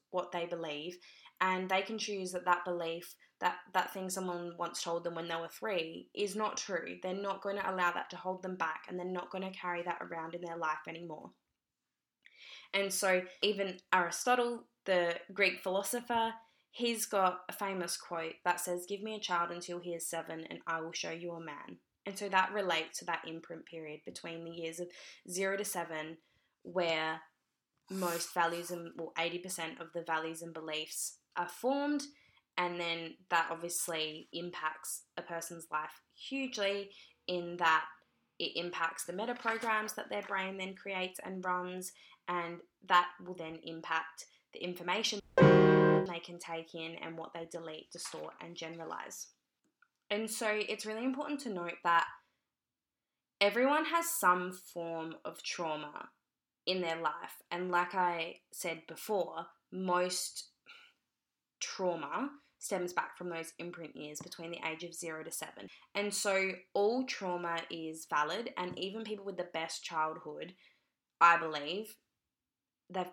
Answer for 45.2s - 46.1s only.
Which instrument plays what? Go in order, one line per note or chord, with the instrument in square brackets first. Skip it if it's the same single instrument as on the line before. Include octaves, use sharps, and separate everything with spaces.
[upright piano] D#3 G3 F#4 C5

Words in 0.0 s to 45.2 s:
what they believe and they can choose that that belief that that thing someone once told them when they were 3 is not true. They're not going to allow that to hold them back and they're not going to carry that around in their life anymore and so even Aristotle the Greek philosopher he's got a famous quote that says give me a child until he is 7 and I will show you a man. And so that relates to that imprint period between the years of 0 to 7 where most values and well 80% of the values and beliefs are formed. And then that obviously impacts a person's life hugely in that it impacts the meta programs that their brain then creates and runs and that will then impact the information